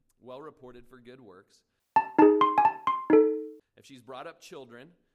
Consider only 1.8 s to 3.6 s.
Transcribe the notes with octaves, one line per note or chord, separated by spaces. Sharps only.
A5
D#4 G#4 A5
C6
G#5
A5
C6
D#4 A4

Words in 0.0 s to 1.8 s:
well reported for good works.